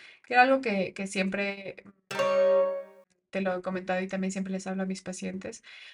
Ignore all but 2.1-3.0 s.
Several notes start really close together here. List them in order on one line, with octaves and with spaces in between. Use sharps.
G3 D#4 C#5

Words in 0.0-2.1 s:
que era algo que, que siempre